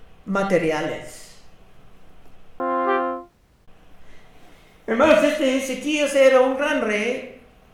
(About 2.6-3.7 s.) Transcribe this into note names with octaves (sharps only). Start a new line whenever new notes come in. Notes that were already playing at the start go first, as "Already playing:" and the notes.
Already playing: C4 F4
G4